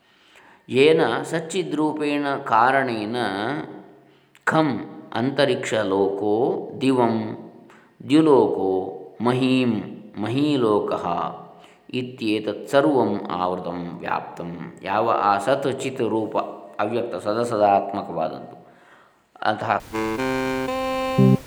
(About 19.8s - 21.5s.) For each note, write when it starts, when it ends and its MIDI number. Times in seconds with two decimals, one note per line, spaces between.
19.93 20.15 45
20.18 20.67 48
20.68 21.35 60
21.18 21.35 48
21.18 21.35 55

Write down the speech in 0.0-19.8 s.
ಏನ ಸಚ್ಚಿದ್ರೂಪೇಣ ಕಾರಣೇನ ಖಂ ಅಂತರಿಕ್ಷ ಲೋಕೋ ದಿವಂ ದ್ಯುಲೋಕೋ ಮಹೀಂ ಮಹೀಲೋಕ ಇತ್ಯೇತತ್ಸರ್ವಂ ಆವೃತಂ ವ್ಯಾಪ್ತಂ ಯಾವ ಆ ಸತ್ ಚಿತ್ ರೂಪ ಅವ್ಯಕ್ತ ಸದಸದಾತ್ಮಕವಾದದ್ದು ಅಂತಹ